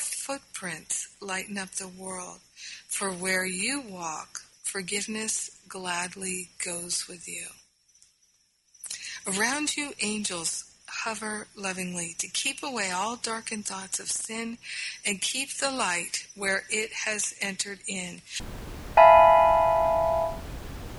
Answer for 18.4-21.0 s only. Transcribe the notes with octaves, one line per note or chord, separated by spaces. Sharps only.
E5 F5 G#5 A5 B5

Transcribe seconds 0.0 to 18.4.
footprints lighten up the world, for where you walk, forgiveness gladly goes with you. Around you, angels hover lovingly to keep away all darkened thoughts of sin and keep the light where it has entered in.